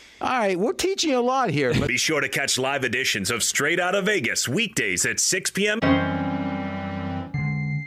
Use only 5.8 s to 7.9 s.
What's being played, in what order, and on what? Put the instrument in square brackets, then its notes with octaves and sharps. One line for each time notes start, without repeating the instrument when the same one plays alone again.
[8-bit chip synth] F#2 E3 C4 [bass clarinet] G3 [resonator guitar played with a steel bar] C#4 C5 D#5
[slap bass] D3 G#3 [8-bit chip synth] C7